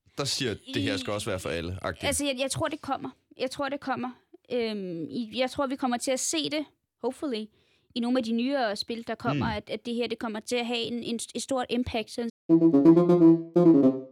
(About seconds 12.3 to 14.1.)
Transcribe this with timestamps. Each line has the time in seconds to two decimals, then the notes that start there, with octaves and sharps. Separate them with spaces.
12.49 E3
12.61 E3
12.73 C#3
12.85 E3
12.96 F3
13.09 F3
13.20 E3
13.56 F3
13.65 E3
13.73 C#3
13.82 C3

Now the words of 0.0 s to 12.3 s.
der siger, at det her skal også være for alle. -agtigt. Altså, jeg, jeg tror, det kommer. Jeg tror, det kommer. Øhm, jeg tror, vi kommer til at se det, hopefully, i nogle af de nyere spil, der kommer, mm. at, at det her det kommer til at have en, en, et stort impact, sådan